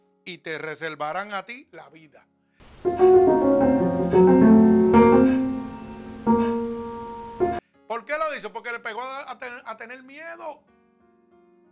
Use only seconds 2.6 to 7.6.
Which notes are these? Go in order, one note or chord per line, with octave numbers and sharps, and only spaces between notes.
F4
F#4
F4
D#4
C#4
C4
F3
F3
F#3
C4
A3
A#3
C4
A#3
F4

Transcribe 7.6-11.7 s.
¿Por qué lo hizo? Porque le pegó a, tener, miedo.